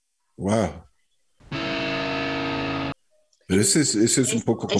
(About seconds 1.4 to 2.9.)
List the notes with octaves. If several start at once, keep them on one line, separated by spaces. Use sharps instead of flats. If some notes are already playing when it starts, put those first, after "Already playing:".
C#3 E4